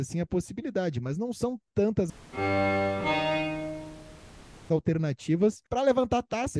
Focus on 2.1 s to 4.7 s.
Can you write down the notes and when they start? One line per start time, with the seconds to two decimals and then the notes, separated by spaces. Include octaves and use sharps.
2.34 G2 G3
3.03 D#3 D#4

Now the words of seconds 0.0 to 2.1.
assim, a possibilidade, mas não são tantas